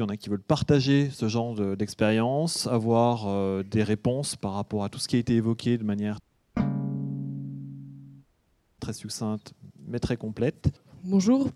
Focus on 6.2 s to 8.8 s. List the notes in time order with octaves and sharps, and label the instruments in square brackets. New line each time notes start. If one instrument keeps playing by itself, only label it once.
[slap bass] C#3 G3 G#3 A#3